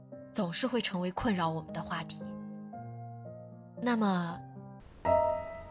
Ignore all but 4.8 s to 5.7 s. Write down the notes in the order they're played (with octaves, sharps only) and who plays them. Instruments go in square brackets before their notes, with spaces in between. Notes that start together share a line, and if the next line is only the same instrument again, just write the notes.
[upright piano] D#5 E5 A#5